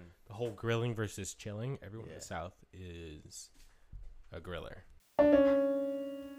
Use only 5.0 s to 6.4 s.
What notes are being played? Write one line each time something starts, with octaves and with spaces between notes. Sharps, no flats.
D4
C#4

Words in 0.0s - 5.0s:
the whole grilling versus chilling. Everyone in the South is a griller.